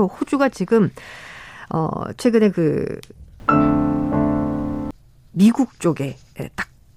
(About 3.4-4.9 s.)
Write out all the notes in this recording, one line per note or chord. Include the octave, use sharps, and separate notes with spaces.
F2 D3 A3 D4 E6
F2 D3 A3 D4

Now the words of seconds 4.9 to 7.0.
미국 쪽에 딱